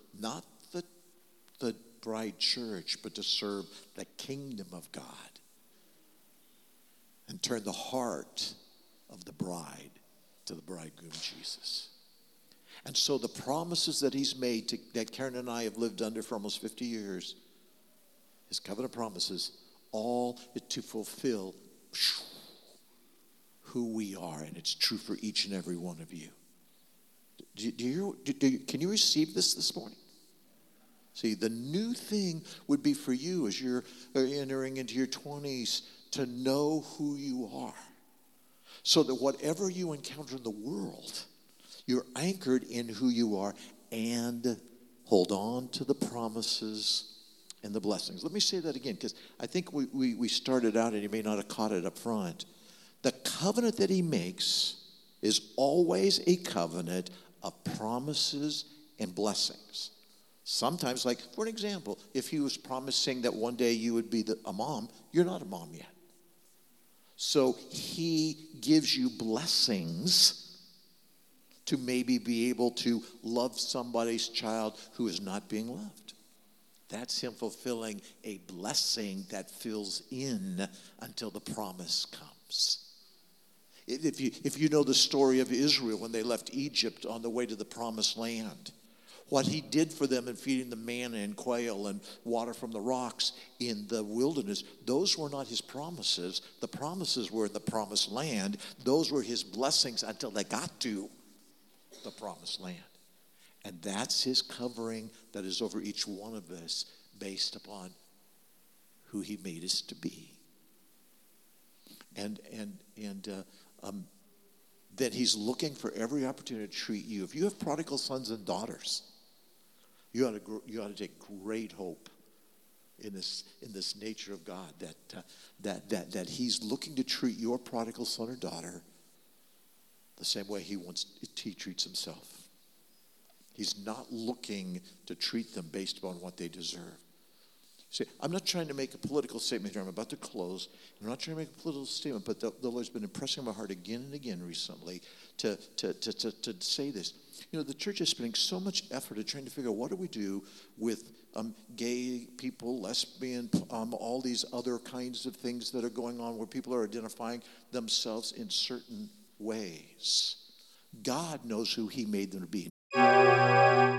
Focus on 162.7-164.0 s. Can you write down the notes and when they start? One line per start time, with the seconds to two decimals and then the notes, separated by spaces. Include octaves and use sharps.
162.91 B2 G4 C#5 D#7